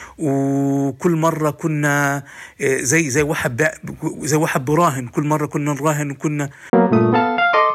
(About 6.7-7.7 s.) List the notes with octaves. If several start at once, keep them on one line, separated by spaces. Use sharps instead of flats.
F#3 A#3 B3
G2 A#2 A3 D#6
B3 A4 F5 A5
F5
A4 D#5 C6 D6